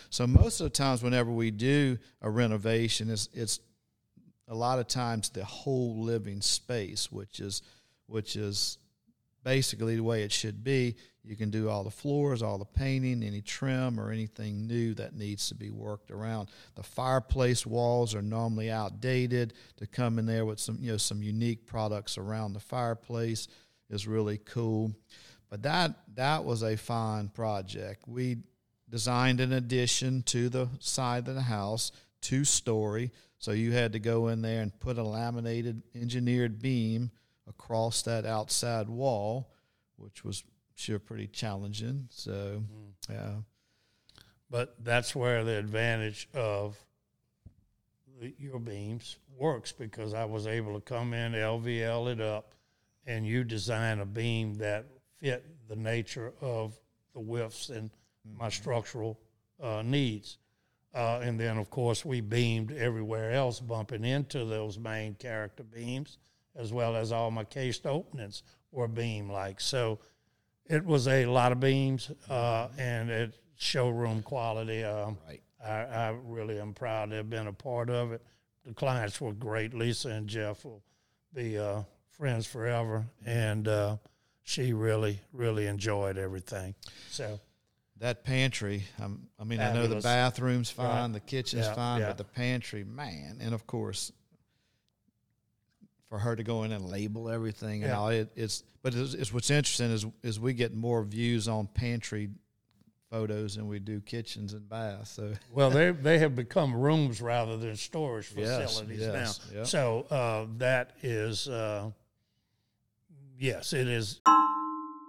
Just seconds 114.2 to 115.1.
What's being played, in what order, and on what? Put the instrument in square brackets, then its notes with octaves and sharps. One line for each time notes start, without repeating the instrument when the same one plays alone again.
[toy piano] D4 D#4 C6 E6